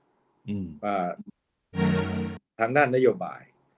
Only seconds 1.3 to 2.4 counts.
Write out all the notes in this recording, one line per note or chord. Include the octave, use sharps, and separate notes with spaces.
F#2 D#3 F#3 A3 A#4